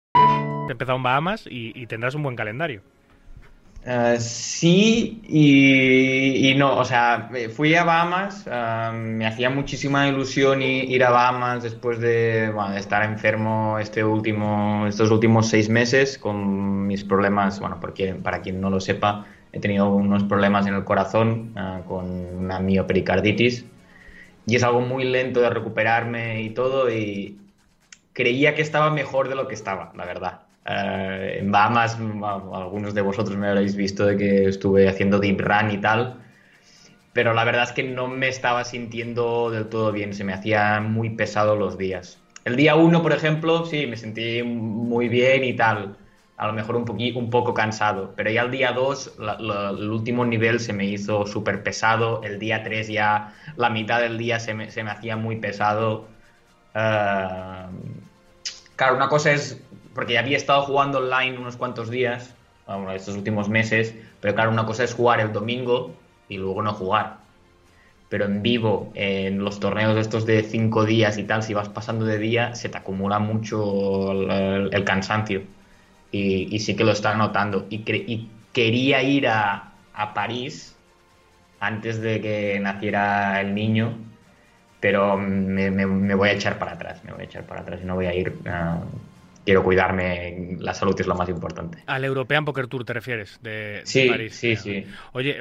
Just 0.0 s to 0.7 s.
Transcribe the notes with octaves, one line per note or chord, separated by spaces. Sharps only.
D3 A3 B5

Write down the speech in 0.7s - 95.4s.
empezado en Bahamas y, y tendrás un buen calendario. Eh, sí y, no, o sea, eh, fui a Bahamas, eh, me hacía muchísima ilusión ir a Bahamas después de, estar enfermo este último, estos últimos seis meses con mis problemas, bueno, para quien no lo sepa, he tenido unos problemas en el corazón eh, con una miopericarditis y es algo muy lento de recuperarme y todo y creía que estaba mejor de lo que estaba, la verdad. Eh, en Bahamas, algunos de vosotros me habréis visto de que estuve haciendo deep run y tal, pero la verdad es que no me estaba sintiendo del todo bien, se me hacía muy pesado los días. El día uno, por ejemplo, sí, me sentí muy bien y tal, a lo mejor un, poqui- un poco cansado, pero ya el día 2, el último nivel se me hizo súper pesado, el día 3 ya la mitad del día se me, se me hacía muy pesado. Eh, claro, una cosa es, porque ya había estado jugando online unos cuantos días, bueno, estos últimos meses, pero claro, una cosa es jugar el domingo y luego no jugar. Pero en vivo, en los torneos estos de cinco días y tal, si vas pasando de día, se te acumula mucho el, el- cansancio. Y, y sí que lo estaba notando. Y, y quería ir a, a París antes de que naciera el niño, pero me, me- me voy a echar para atrás, me voy a echar para atrás y no voy a ir. ah, quiero cuidarme, la salud es lo más importante. Al European Poker Tour te refieres, de, de Sí, París. sí, sí. Oye,